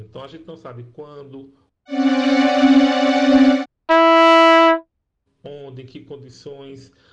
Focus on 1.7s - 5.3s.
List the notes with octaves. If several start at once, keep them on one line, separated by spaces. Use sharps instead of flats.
C4 C#4 D5 F#5
E4